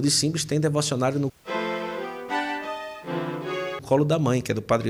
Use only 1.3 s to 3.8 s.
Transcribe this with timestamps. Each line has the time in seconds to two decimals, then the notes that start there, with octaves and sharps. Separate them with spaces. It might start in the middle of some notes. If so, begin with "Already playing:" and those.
1.48 F3 A3 A4 B4 C5 E5
1.99 B3 G4
2.29 D4 G4 F#5 G5 A5 B5
2.61 D#5 A5
3.05 D3 E3 F3 C4 E4
3.43 F#4 G#4 C#5